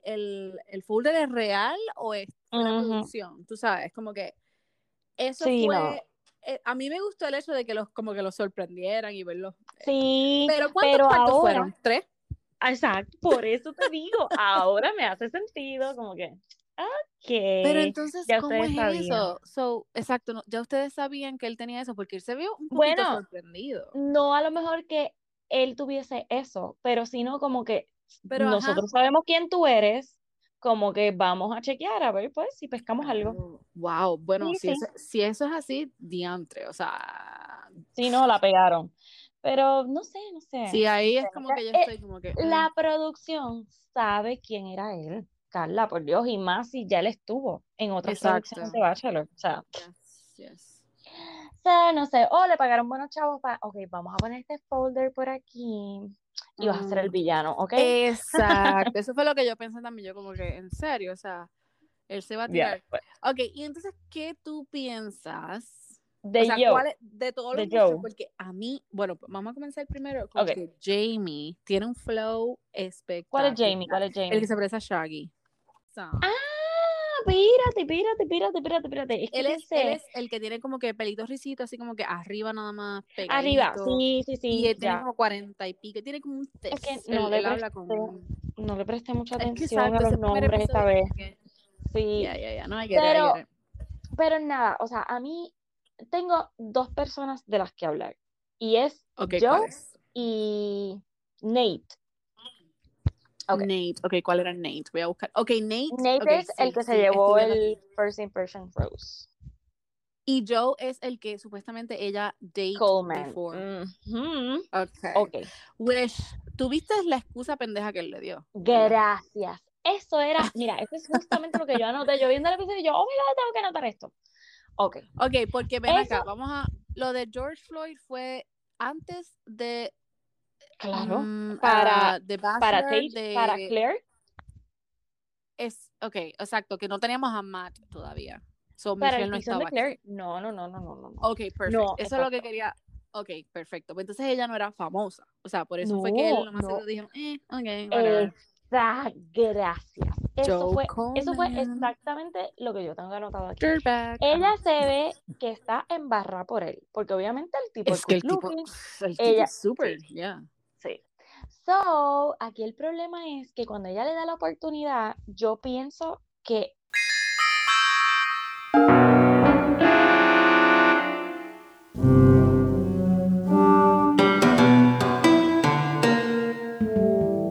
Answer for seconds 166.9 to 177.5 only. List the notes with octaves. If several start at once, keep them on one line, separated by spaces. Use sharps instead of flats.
G#6 A#6 C7 D#7
A6
D#6 E6 A#6 D7
C#6 E6 G6 G#6
D4 A#4 F5
F#2 B2
C2 C#4 D4
F#3 C4 D4 E4 F4 G#4
G1 C3
F#3
G3 D4
G3
E2
B2
F#2
E4
D3
A#3
A3
G3
E3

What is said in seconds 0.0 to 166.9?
el, el folder es real o es fue la Ujú. producción? Tú sabes, como que eso Sí, fue... no. Eh, a mí me gustó el hecho de que los como que los sorprendieran y verlos. Sí, Pero ¿cuántos pero cuartos ahora- fueron? ¿Tres? exacto, por eso te digo, ahora me hace sentido, como que, ok. Pero entonces, ya ¿cómo ustedes es sabían. eso? So, exacto, no, ya ustedes sabían que él tenía eso porque él se vio un poquito Bueno, sorprendido. no a lo mejor que él tuviese eso, pero sino como que Pero, ajá. nosotros sabemos quién tú eres, como que vamos a chequear a ver pues si pescamos algo. Wow, bueno, Sí, si, sí. Eso, si eso es así, diantre, o sea, Si no, la pegaron. Pero no sé, no sé. sí, ahí es como que yo Eh, estoy como que... mm, La producción sabe quién era él, Carla, por Dios, y más si ya él estuvo en otras producciones de Bachelor. O sea, yes, yes. o sea, no sé, o le pagaron buenos chavos para, ok, vamos a poner este folder por aquí y vas a ser el Mm. villano, ¿ok? Exacto, eso fue lo que yo pensé también, yo como que, en serio, o sea, él se va a tirar. pues, Ok, y entonces, ¿qué tú piensas? de o sea, Joe. ¿cuál es- de todos de los. Porque a mí, bueno, pues vamos a comenzar primero con Ok. que Jamie tiene un flow ¿Cuál espectacular. es Jamie? ¿Cuál es El que Jamie? se parece a Shaggy. So, Ah, espérate, espérate, espérate, espérate, espérate. Es que él, es, él es el que tiene como que pelitos risitos, así como que arriba nada más pegadito. arriba, sí, sí, Y sí, él tiene como 40 y pico. Tiene como un test. Es que él, no le él habla con. no le presté mucha Es que atención exacto, a los nombres esta vez. que. Sí, Ya, ya, ya. No hay que pero, pero nada, o sea, a mí tengo dos personas de las que hablar. Y es Ok, Joe ¿cuál es? y Nate. Nate. Ok, ¿cuál era Nate? Voy a buscar. Ok, Nate. Nate ok, es el sí, que se llevó el. First Impression Rose. Y Joe es el que supuestamente ella date Coleman. before. Ujú. Ok. Ok, Wish, ¿tuviste la excusa pendeja que él le dio? Gracias. Eso era, mira, eso es justamente lo que yo anoté. Yo viendo el episodio y yo, oh God, tengo que anotar esto. Ok, Ok, porque ven Eso- acá, vamos a. Lo de George Floyd fue antes de. Claro. mm, Para- ah, Bachelor, Para Tate, de- para Claire, Es, ok, exacto, que no teníamos a Matt todavía. So, para Michelle el no estaba de Claire. aquí. No, no, no, no, no, no. Ok, perfecto. No, eso es lo que quería. Ok, perfecto. Pues entonces ella no era famosa. O sea, por eso fue que él nomás no. dijo, eh, ok, whatever. Gracias. Eso fue, eso fue exactamente lo que yo tengo anotado aquí. Dirtbag. Ella se ve que está en barra por él, porque obviamente el tipo Es que el tipo, looking, el tipo ella- es súper, yeah. Sí. So, aquí el problema es que cuando ella le da la oportunidad, yo pienso que